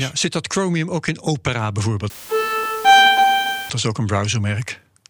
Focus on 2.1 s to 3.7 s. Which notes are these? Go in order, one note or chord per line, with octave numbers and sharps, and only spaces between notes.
A4
G5
G5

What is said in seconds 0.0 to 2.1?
Ja, zit dat Chromium ook in Opera bijvoorbeeld?